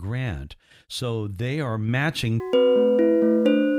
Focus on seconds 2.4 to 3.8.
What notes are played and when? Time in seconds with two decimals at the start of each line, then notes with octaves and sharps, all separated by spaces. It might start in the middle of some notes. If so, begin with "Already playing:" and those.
Already playing: F#4
2.53 C4 B4
2.76 A3
2.99 E4
3.22 A3
3.45 D4 C5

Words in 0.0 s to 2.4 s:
grant. So they are matching